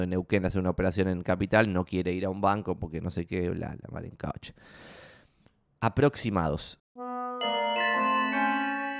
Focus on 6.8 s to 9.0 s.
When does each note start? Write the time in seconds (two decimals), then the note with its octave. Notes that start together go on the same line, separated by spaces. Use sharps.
6.97 B3
7.41 A3 A#4 D5 F5 F#7
7.76 F4 A6 B6 E7
7.94 A3 C4 C5 A5
8.32 C#4 G#5 G6 C#7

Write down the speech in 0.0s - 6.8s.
de Neuquén a hacer una operación en capital, no quiere ir a un banco porque no sé qué, la, la mal couch. Aproximados.